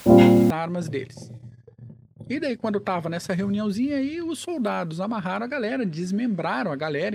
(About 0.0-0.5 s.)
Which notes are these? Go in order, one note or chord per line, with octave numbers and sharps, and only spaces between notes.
A#2 G3 C4 F4